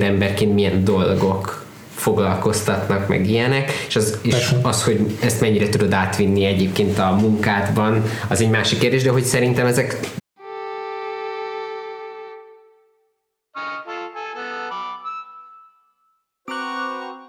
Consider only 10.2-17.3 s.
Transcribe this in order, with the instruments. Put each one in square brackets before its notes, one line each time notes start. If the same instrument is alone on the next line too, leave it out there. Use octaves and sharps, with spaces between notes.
[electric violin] G4 A4
[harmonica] D#5 C#6 F6
F4 A4
A4 G#5
B3 A4
B5 D6
E6
[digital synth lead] C4 [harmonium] F#4 B4 C5 [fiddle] A#5 C#6 [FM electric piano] D6 F#6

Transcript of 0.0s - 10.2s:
emberként milyen dolgok foglalkoztatnak, meg ilyenek, és az, és az, hogy ezt mennyire tudod átvinni egyébként a munkádban, az egy másik kérdés, de hogy szerintem ezek